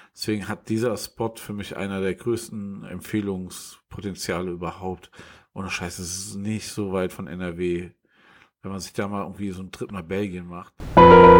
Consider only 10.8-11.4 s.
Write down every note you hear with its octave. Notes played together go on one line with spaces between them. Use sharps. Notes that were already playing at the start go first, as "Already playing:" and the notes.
F2 B4
A#4
B4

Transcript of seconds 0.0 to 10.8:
deswegen hat dieser Spot für mich einer der größten Empfehlungspotenziale überhaupt. Ohne Scheiß, es ist nicht so weit von NRW. Wenn man sich da mal irgendwie so einen Trip nach Belgien macht.